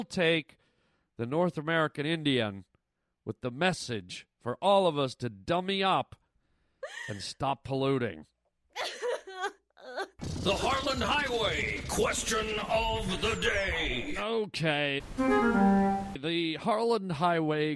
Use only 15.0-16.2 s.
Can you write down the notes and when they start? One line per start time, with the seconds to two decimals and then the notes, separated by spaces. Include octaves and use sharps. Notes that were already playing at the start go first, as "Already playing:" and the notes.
15.18 C4
15.29 G#4
15.41 A#3
15.53 G3